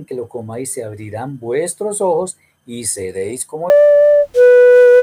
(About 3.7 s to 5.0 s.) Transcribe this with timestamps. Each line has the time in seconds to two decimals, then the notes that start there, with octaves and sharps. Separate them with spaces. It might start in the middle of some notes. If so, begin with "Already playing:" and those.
Already playing: D5
4.36 B4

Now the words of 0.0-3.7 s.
que lo comáis se abrirán vuestros ojos y seréis como